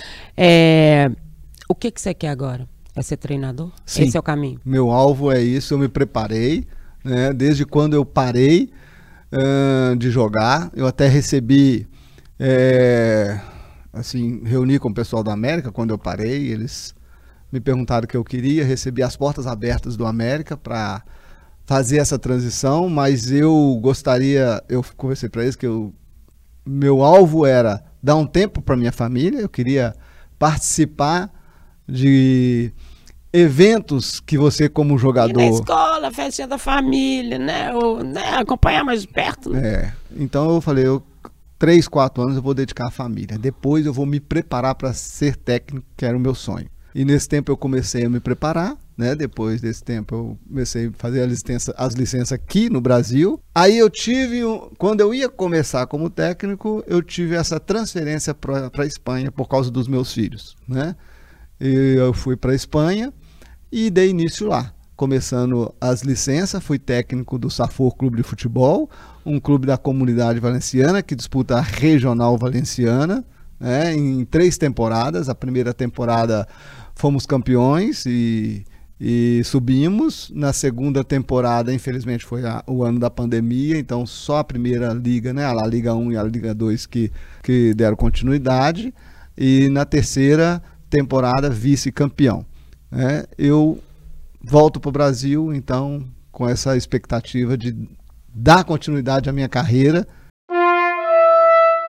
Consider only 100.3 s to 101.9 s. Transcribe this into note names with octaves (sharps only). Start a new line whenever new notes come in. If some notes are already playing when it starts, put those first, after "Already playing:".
F4
E5